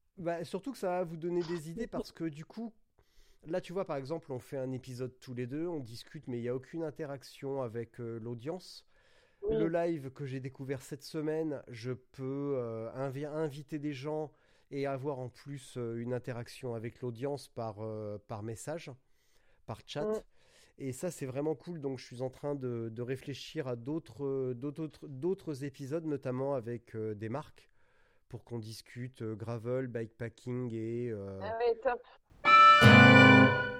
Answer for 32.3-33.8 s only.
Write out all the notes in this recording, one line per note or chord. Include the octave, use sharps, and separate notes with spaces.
D5 E6
G#2 C3 A#3 B4 F#6